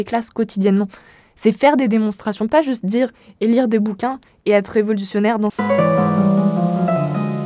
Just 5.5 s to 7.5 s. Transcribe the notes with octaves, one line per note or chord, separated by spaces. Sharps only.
G#2 B4
C#5
E3 D5
G#2
G3
G#3
F3
F#2
E5
D3 D#5
G#3 D#5